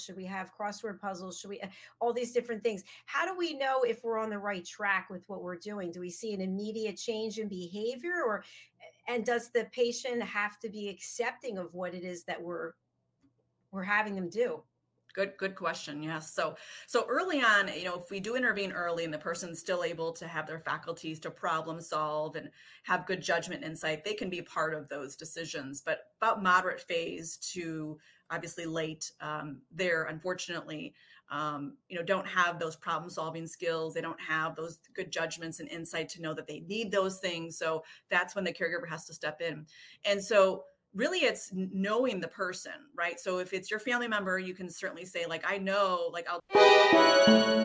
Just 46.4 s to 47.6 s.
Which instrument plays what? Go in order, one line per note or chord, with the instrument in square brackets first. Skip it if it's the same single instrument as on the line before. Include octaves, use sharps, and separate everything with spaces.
[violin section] G4 B4 D#5 [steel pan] G#4
[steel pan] E4 [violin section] C#5 F#6
[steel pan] A3